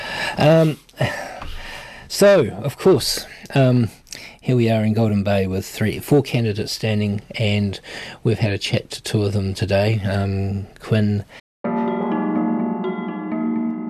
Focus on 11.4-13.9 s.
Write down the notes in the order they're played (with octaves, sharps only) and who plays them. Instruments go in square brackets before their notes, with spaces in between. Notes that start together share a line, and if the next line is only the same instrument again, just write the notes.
[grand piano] F3 G3 [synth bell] A#3
[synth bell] F#4
[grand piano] F#3 G#3
[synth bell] D#4
[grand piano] F3 G3 [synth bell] A#3
[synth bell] A#3
F#4
D#4
A#3
A#3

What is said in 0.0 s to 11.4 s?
Um, so, of course, um, here we are in Golden Bay with three, four candidates standing, and we've had a chat to two of them today, um, Quinn